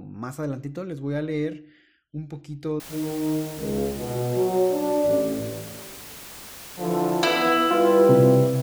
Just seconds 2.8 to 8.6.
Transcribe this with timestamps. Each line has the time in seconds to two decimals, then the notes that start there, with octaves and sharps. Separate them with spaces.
2.91 D#3
3.58 C#2
3.98 B2
4.36 F#3
4.71 D4
5.05 A1
6.78 D3 E3 F3
7.23 B3 E4
7.71 G3 F4 B4
8.09 C3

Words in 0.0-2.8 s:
más adelantito les voy a leer un poquito